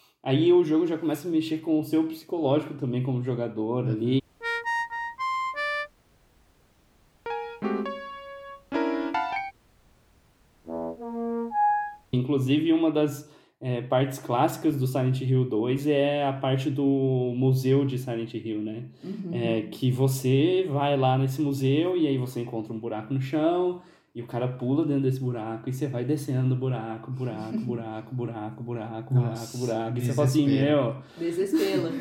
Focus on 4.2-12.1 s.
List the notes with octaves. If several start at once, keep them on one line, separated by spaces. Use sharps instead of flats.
A#4
A#5
A#5
C6
D5
A#4 G#5
G#3 A3 C4 F#4 G4
C#5
C#4 D4 E4 A#4
F5 F#5 A5 B5
G5 C#7
E2
A#3
G#5